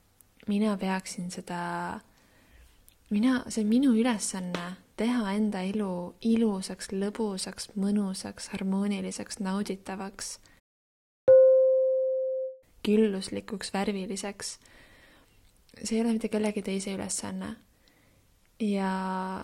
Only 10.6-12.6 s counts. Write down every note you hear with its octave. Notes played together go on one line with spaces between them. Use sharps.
C5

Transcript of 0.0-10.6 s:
mina peaksin seda, mina, see on minu ülesanne teha enda elu ilusaks, lõbusaks, mõnusaks, harmooniliseks, nauditavaks,